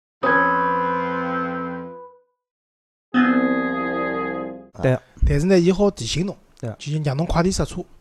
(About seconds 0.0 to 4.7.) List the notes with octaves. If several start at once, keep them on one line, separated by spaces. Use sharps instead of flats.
F2 C4 C#4 B4 D#6 G#6
C2 F3 B3 C4 G#4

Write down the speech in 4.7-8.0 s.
对。但是呢，伊好提醒侬，对就让侬快点刹车。